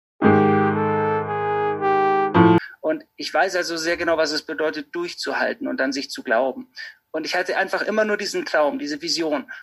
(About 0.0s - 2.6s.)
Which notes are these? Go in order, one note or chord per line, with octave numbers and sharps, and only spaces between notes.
G#2 D#3 G#3 G4
A4
G#4
G4
A2 F3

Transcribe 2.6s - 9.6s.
Und ich weiß also sehr genau, was es bedeutet, durchzuhalten und an sich zu glauben. Und ich hatte einfach immer nur diesen Traum, diese Vision.